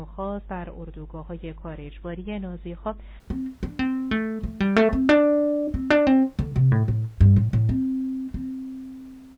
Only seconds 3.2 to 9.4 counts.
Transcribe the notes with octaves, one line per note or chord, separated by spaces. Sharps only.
C4
D4
C4
A3
A3
G3
A3
C4
D4
C4
D4
C4
D3
C3
A2
A2
G2
A2
A2
C4
C4